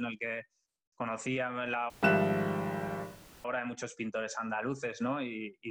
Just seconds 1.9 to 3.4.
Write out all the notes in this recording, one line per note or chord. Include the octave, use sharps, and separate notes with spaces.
G#1 F3 G3 E5 F#6 E7